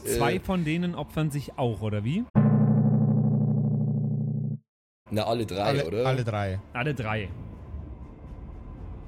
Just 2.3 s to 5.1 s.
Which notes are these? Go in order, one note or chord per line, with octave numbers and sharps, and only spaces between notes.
A#2 D3 G#3 A3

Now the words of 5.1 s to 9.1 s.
Na, alle drei, alle, oder? alle drei. Alle drei.